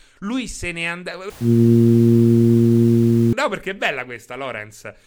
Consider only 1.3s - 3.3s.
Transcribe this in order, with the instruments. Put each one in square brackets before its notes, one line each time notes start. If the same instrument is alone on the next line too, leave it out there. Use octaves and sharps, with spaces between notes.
[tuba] A#2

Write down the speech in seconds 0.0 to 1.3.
Lui se n'è andato...